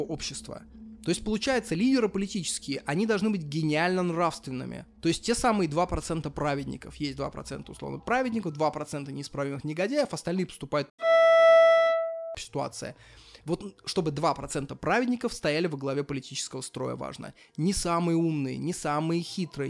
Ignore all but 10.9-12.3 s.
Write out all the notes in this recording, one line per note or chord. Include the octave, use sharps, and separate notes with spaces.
E5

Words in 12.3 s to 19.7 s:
по ситуации. Вот чтобы 2% праведников стояли во главе политического строя важно. Не самые умные, не самые хитрые,